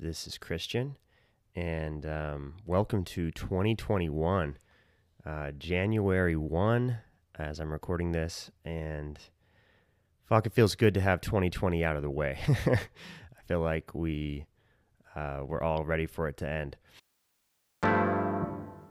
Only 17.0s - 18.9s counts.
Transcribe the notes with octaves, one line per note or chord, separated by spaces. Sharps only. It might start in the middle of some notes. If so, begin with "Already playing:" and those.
G2 F3 A3 E4